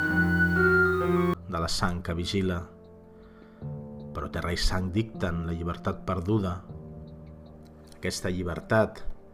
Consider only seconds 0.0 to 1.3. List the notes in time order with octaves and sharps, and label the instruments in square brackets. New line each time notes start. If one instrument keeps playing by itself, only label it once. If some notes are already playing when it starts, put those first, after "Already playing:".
Already playing: [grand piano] F2 D#3 [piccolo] F#6
[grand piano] F2
[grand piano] F#4 [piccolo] F6
[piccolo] D#6
[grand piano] F3
[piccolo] C#6